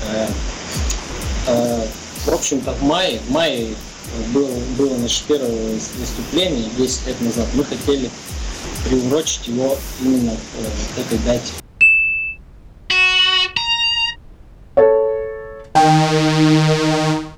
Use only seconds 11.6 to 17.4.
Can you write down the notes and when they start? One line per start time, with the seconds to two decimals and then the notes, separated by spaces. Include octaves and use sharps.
11.81 E7
12.91 F#4
13.57 A#5
14.77 A4 C#5
15.75 D#3 G5